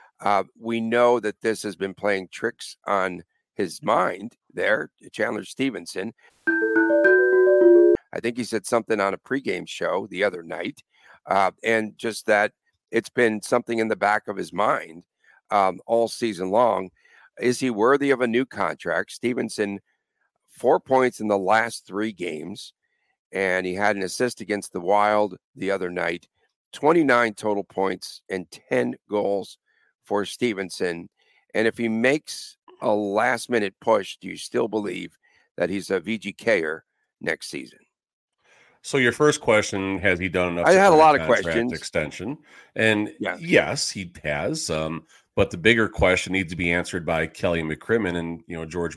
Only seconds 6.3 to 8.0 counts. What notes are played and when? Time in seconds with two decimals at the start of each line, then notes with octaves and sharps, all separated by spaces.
6.47 E4 G6
6.62 A4
6.76 E4 F#6
6.90 D5
7.04 F#4 G6
7.19 B4
7.33 F#4
7.47 D5
7.61 F4
7.75 G#4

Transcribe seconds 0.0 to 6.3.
Uh, we know that this has been playing tricks on his mind there, Chandler Stephenson.